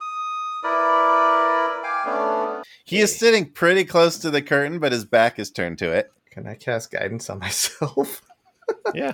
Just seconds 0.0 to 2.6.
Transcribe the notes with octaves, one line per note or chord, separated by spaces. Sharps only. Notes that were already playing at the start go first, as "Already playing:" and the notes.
D#6
E4 A#4 B4 D5
F5 G5 G#5 D6
A3 B3 C#4 D4